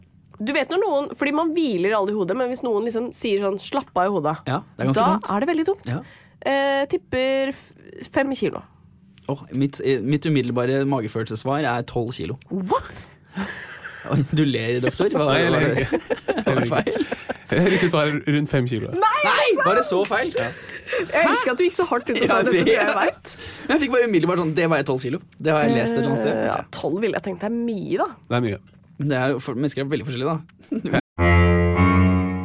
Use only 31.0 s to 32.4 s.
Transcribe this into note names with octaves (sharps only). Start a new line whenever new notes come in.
F2
F#2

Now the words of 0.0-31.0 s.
Du vet når noen Fordi man hviler alle i hodet, men hvis noen liksom sier sånn 'slapp av i hodet', Ja, det er ganske da tungt. er det veldig tungt. Ja. Eh, tipper f fem kilo. Åh, mitt, eh, mitt umiddelbare magefølelsesvar er tolv kilo. What? Oi, Du ler, doktor? Hva, Nei, jeg var, ler det, ikke. var det feil? Riktig svar er rundt fem kilo. Nei, var det så feil? Jeg elsker at du gikk så hardt ut og sa Jeg dette. vet. jeg vet. Men jeg fikk bare umiddelbart sånn Det veier tolv kilo. Det har jeg lest et eller annet Eh, sted. Ja, tolv ville jeg tenkt er mye, da. Det er mye. Men det er jo, for, mennesker er veldig forskjellige, da.